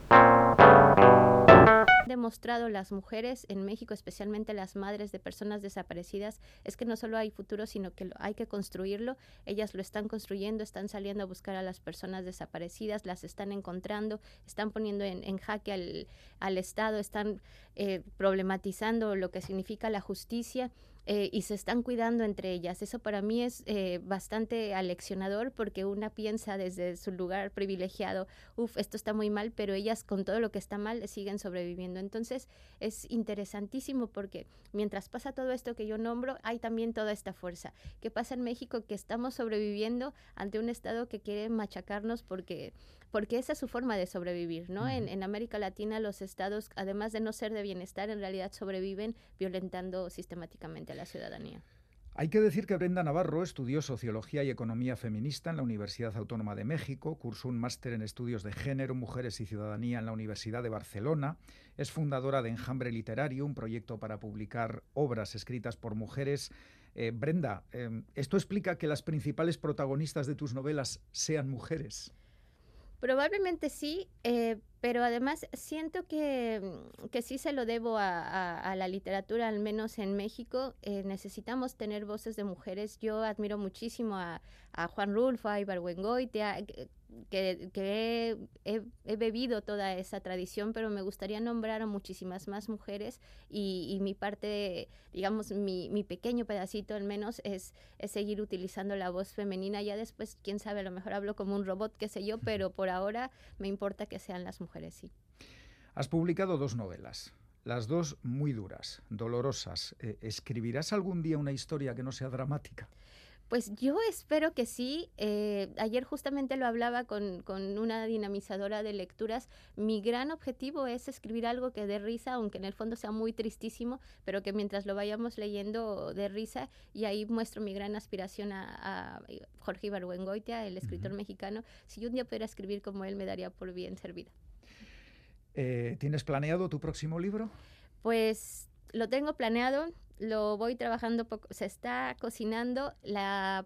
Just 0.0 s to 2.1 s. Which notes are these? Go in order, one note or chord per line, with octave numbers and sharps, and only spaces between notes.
A#2 C4 C#4
G2 C#3 A3 B3
G2 B2
A#1 F#2 C3 E5 A5
A3
F#5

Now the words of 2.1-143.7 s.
demostrado las mujeres en México, especialmente las madres de personas desaparecidas, es que no solo hay futuro, sino que hay que construirlo. Ellas lo están construyendo, están saliendo a buscar a las personas desaparecidas, las están encontrando, están poniendo en, jaque al, al, Estado, están eh, problematizando lo que significa la justicia eh, y se están cuidando entre ellas. Eso para mí es eh, bastante aleccionador porque una piensa desde su lugar privilegiado, uff, esto está muy mal, pero ellas con todo lo que está mal siguen sobreviviendo. Entonces es interesantísimo porque mientras pasa todo esto que yo nombro, hay también toda esta fuerza. ¿Qué pasa en México? Que estamos sobreviviendo ante un Estado que quiere machacarnos porque porque esa es su forma de sobrevivir, ¿no? en, en, América Latina los estados, además de no ser de bienestar, en realidad sobreviven violentando sistemáticamente la ciudadanía. Hay que decir que Brenda Navarro estudió Sociología y Economía Feminista en la Universidad Autónoma de México, cursó un máster en Estudios de Género, Mujeres y Ciudadanía en la Universidad de Barcelona, es fundadora de Enjambre Literario, un proyecto para publicar obras escritas por mujeres. Eh, Brenda, eh, ¿esto explica que las principales protagonistas de tus novelas sean mujeres? Probablemente sí, eh, pero además siento que, mm, que, sí se lo debo a, la literatura, al menos en México. Eh, necesitamos tener voces de mujeres. Yo admiro muchísimo a, a Juan Rulfo, a Ibargüengoitia, que, he, bebido toda esa tradición, pero me gustaría nombrar a muchísimas más mujeres y, mi parte, digamos, mi, mi, pequeño pedacito al menos es, es, seguir utilizando la voz femenina. Ya después, quién sabe, a lo mejor hablo como un robot, qué sé yo, pero por ahora me importa que sean las mujeres, sí. Has publicado dos novelas. Las dos muy duras, dolorosas. Eh, ¿Escribirás algún día una historia que no sea dramática? Pues yo espero que sí. Eh, ayer justamente lo hablaba con, una dinamizadora de lecturas. Mi gran objetivo es escribir algo que dé risa, aunque en el fondo sea muy tristísimo, pero que mientras lo vayamos leyendo dé risa. Y ahí muestro mi gran aspiración a, Jorge Ibargüengoitia, el escritor mexicano. Si yo un día pudiera escribir como él, me daría por bien servida. Eh, ¿Tienes planeado tu próximo libro? Pues lo tengo planeado lo voy trabajando, poco, se está cocinando, la